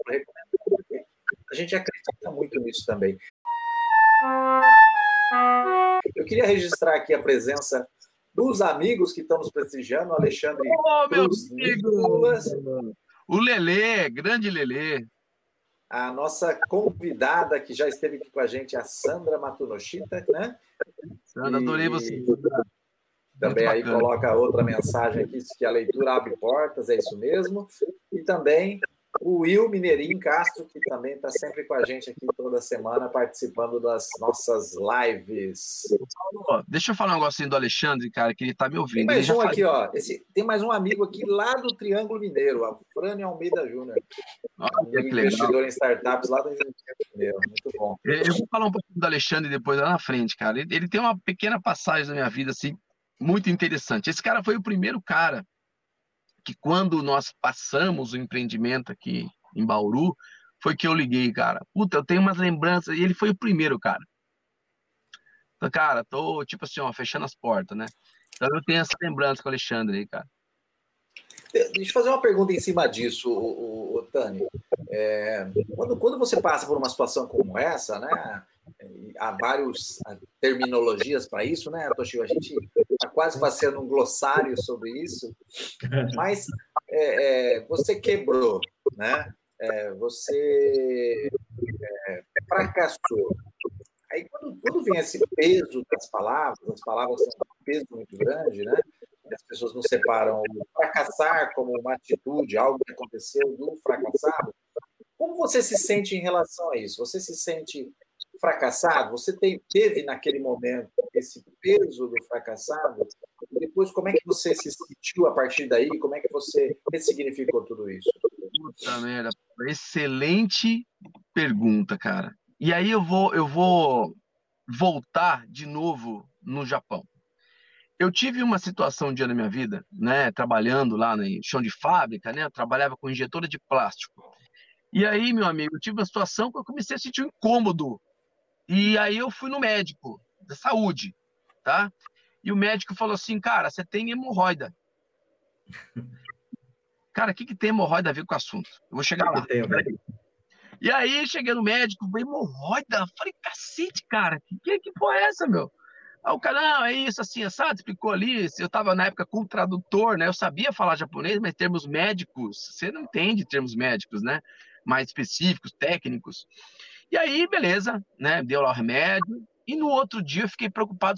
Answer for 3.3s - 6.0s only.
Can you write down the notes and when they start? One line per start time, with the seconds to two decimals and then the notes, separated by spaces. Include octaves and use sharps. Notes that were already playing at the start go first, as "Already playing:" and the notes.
3.46 A#5
3.89 A5
4.22 C4
4.62 A5
4.95 G#5
5.32 B3
5.64 F#4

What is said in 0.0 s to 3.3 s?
recomendando, a gente acredita muito nisso também.